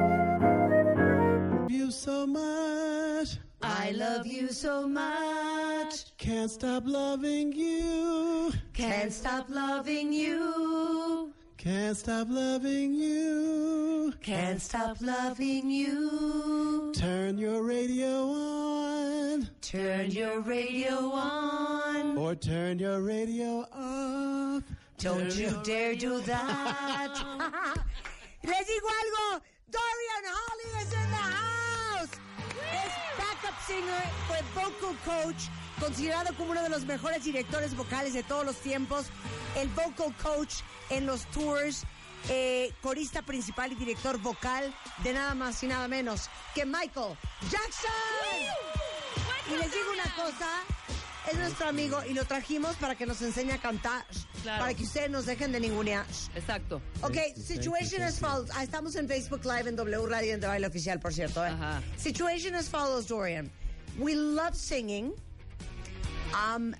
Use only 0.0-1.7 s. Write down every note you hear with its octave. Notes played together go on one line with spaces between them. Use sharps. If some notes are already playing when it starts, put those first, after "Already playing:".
Already playing: F2 F3 G#3 F5
G#2 F3 B3 D#4 F5
C#5
D#5
D#5
F#2 C#3 F#3 A#3 D#4 C#5
B4
A#4
F3 B3 F4